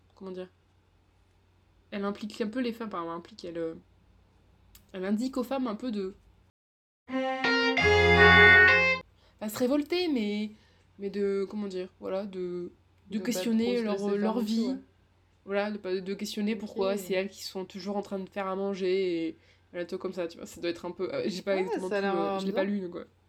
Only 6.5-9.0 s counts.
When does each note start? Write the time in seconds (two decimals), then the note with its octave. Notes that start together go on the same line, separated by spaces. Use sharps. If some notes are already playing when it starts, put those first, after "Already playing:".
7.09 C4
7.45 A#4
7.78 F2 G#4 F5
8.18 F#4
8.69 C5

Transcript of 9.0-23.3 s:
pas se révolter, mais, mais de, comment dire, voilà, de, questionner leur, vie. ouais. Voilà, de, pas- de questionner pourquoi c'est elles qui sont toujours en train de faire à manger et voilà, tout comme ça, tu vois. Ça doit être un peu. euh, J'ai pas Ouais, exactement tout, euh, je l'ai pas lu, donc.